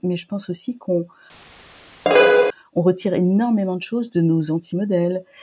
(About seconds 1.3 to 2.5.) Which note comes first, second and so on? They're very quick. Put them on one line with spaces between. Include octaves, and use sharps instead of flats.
F5 G#4 B4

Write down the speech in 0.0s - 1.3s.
Mais je pense aussi qu'on